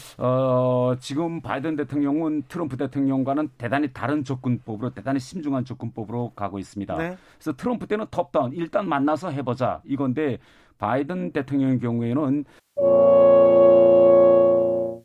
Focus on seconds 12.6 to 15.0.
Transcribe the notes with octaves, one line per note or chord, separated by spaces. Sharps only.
F2 A#2 C#5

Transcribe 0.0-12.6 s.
어, 지금 바이든 대통령은 트럼프 대통령과는 대단히 다른 접근법으로 대단히 심중한 접근법으로 가고 있습니다. 네. 그래서 트럼프 때는 톱다운 일단 만나서 해보자 이건데 바이든 대통령의 경우에는